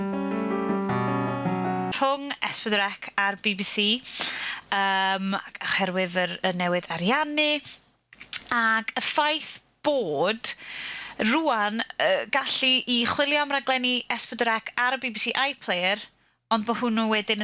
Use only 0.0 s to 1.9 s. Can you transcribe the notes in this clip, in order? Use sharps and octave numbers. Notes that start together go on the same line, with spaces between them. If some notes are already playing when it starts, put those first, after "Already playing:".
Already playing: G3
C#4
A3
G4
G3
B2
C#4
C#4
F#3
F#4